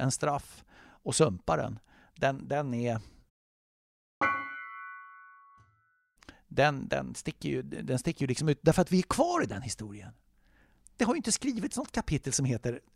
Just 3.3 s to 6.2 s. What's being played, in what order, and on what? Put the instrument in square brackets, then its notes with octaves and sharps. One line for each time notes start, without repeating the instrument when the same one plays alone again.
[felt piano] C#6 E6 F#6 B6 C7 D7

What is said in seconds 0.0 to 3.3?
en straff, och sumpar den. Den, den, är,